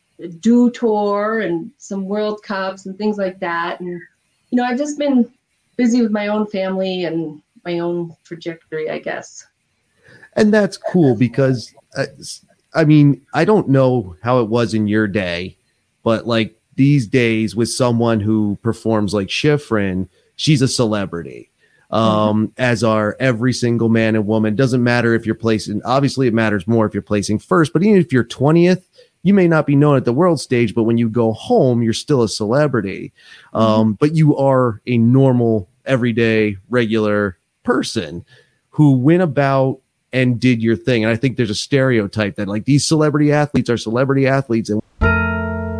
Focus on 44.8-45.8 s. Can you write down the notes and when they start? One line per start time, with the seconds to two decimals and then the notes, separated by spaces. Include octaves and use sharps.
45.01 F2 A3 A#4 D#7